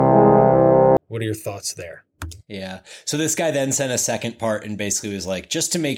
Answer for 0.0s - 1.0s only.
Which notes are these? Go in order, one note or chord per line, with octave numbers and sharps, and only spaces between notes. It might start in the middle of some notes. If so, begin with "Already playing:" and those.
Already playing: C2 C3 E3
G#3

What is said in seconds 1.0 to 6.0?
What are your thoughts there? Yeah. So this guy then sent a second part and basically was like, just to make